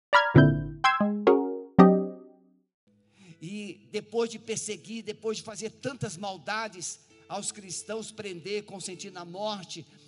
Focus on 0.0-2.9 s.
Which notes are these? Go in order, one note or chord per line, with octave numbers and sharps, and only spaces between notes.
D5 A#5 B5 F6 G#6
G#1 A#2 D3 C4 E4 G6
G5 C6 E6 G#6
G#3
C#4 F#4 G#4 A#4
F#3 C4 D4 G4 D#5